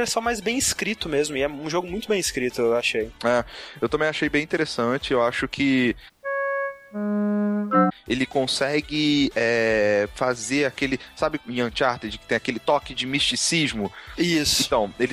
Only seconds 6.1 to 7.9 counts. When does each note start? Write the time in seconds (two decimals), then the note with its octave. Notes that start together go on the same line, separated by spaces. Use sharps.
6.25 C#5
6.93 G#3
7.71 F#3 D4 C5 E6